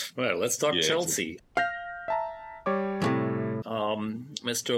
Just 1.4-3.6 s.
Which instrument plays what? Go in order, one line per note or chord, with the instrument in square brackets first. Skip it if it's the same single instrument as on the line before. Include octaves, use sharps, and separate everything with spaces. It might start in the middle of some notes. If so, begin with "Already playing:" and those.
[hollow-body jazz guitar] F5 [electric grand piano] F6 G6 A#6
[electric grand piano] E5 A5 A#5
G3 C#5 D6
[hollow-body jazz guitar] E2 A2 C3